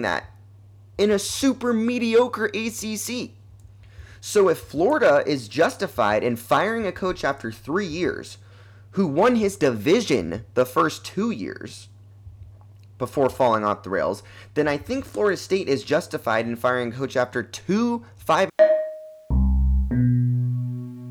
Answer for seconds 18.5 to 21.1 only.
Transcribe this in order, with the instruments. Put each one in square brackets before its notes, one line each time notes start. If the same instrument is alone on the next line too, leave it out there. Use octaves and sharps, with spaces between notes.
[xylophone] D#5
[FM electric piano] C2
B2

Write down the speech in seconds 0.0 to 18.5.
that in a super mediocre ACC. So if Florida is justified in firing a coach after three years who won his division the first two years, before falling off the rails, then I think Florida State is justified in firing a coach after two five